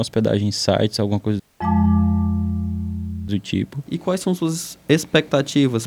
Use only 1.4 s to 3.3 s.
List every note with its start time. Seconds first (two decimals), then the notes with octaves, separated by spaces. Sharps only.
1.60 F2 F3 G#3 F5 A5 D6